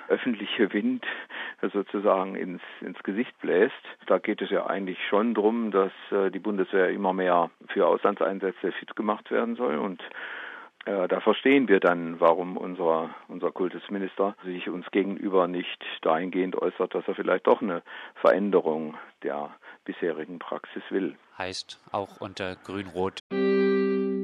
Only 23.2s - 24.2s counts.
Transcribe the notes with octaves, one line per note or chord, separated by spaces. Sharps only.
G3 C4 G4